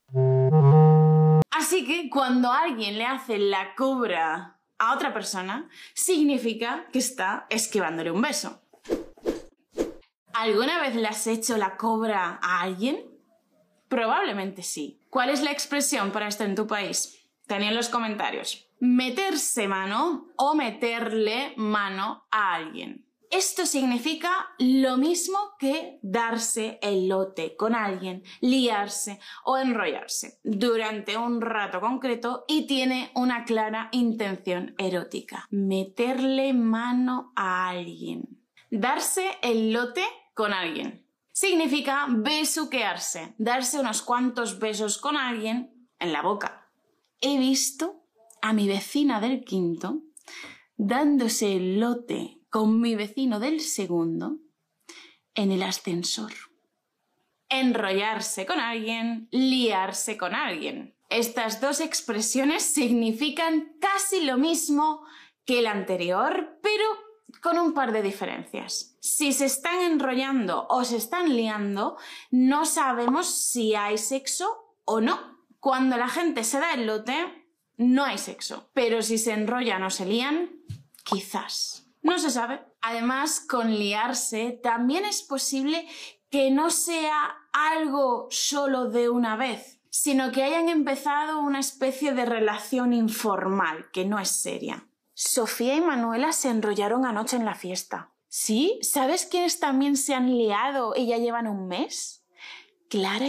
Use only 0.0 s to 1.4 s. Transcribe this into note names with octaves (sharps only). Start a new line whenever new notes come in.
C3
D#3
C#3
D#3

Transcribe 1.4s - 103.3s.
Así que cuando alguien le hace la cobra a otra persona, significa que está esquivándole un beso. ¿Alguna vez le has hecho la cobra a alguien? Probablemente sí. ¿Cuál es la expresión para esto en tu país? Tenía en los comentarios. Meterse mano o meterle mano a alguien. Esto significa lo mismo que darse el lote con alguien, liarse o enrollarse durante un rato concreto y tiene una clara intención erótica. Meterle mano a alguien. Darse el lote con alguien. Significa besuquearse, darse unos cuantos besos con alguien en la boca. He visto a mi vecina del quinto dándose el lote con mi vecino del segundo en el ascensor. Enrollarse con alguien, liarse con alguien. Estas dos expresiones significan casi lo mismo que el anterior, pero con un par de diferencias. Si se están enrollando o se están liando, no sabemos si hay sexo o no. Cuando la gente se da el lote, no hay sexo. Pero si se enrollan o se lían, quizás. No se sabe. Además, con liarse también es posible que no sea algo solo de una vez, sino que hayan empezado una especie de relación informal, que no es seria. Sofía y Manuela se enrollaron anoche en la fiesta. ¿Sí? ¿Sabes quiénes también se han liado y ya llevan un mes? Clara